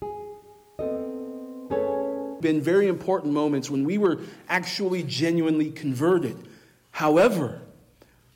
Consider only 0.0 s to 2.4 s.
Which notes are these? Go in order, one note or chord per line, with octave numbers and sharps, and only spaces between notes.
G#4
B3 C4 A4 D#5
A3 C#4 G#4 A4 B4 C#5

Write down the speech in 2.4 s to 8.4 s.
been very important moments when we were actually genuinely converted. However,